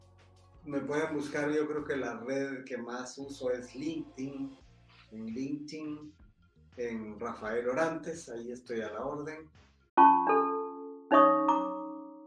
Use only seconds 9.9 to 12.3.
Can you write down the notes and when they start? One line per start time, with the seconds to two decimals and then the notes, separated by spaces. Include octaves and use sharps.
9.97 C#4 F4 A5 C#6
10.27 D4 A4
11.11 C#4 D#4 C#5 E5 C#6 D#6
11.48 A#5 D6